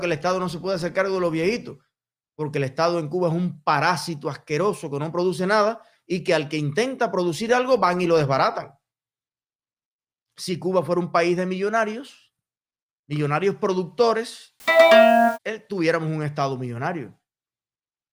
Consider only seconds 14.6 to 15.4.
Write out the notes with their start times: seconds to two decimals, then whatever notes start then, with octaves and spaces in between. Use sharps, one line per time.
14.68 E4
14.79 E4
14.91 A#3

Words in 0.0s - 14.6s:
que el Estado no se puede hacer cargo de los viejitos, porque el Estado en Cuba es un parásito asqueroso que no produce nada y que al que intenta producir algo van y lo desbaratan. Si Cuba fuera un país de millonarios, millonarios productores,